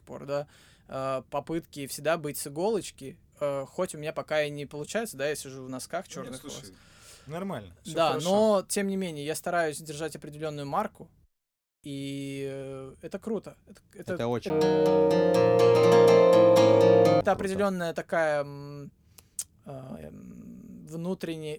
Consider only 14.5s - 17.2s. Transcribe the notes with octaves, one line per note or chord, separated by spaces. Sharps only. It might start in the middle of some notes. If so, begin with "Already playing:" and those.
Already playing: F#2 D#3 A#3 D#4
F#3
F#2
F3
A#2
A#2 A#3 C#4
C4 D#4
F3
A#3 C#4
F3 A3 C4
A2
A2 A#3 C#4
F3
D#3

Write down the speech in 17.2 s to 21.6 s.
это круто. определенная такая внутренний,